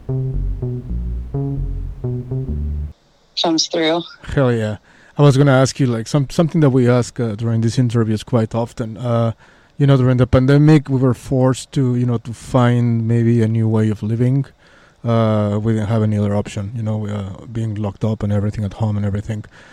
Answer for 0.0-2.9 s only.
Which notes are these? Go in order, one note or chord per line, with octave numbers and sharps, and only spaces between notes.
C3
F#1
B2
A#1
C#3
F1
B2
C3
D2